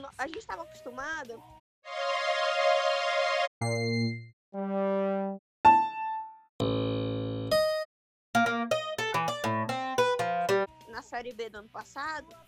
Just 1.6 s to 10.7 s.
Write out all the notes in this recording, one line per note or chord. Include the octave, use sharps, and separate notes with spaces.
C#5 D#5 F5 C6
A#2 C7
G3
A5
A1
D#5
A#3
A#3
D#5
A4
E3
D5
A2
C4
B4
F3
G3